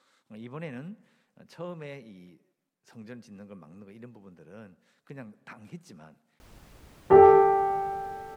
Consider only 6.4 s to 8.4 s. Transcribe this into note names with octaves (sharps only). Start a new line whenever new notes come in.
G4 A4